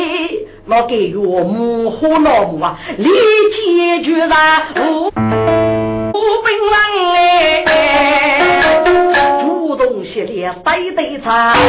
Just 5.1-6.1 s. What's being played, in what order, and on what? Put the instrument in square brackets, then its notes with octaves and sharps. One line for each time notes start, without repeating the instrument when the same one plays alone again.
[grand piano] A2
A3
E4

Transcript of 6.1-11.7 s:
兵哎，主动协力对对唱，